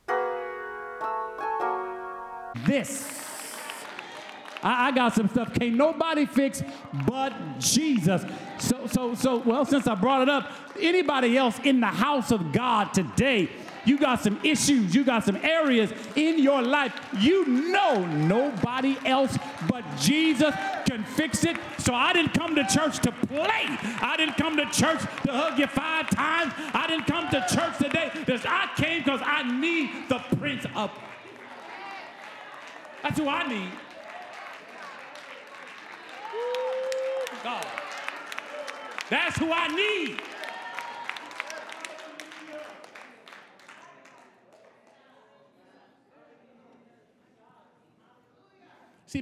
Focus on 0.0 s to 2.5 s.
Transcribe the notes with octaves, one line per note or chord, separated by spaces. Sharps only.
A#3 F#4 G#4 B4
A3 E6
A4 G#5 C#6
F#3 A#3 F#4